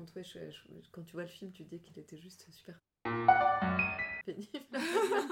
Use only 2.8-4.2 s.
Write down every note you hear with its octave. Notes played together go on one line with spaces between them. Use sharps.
A#2
F#5
D5
F#2
D#7
B6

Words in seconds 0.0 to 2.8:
contre, ouais, je- je- quand tu vois le film, tu dis qu'il était juste super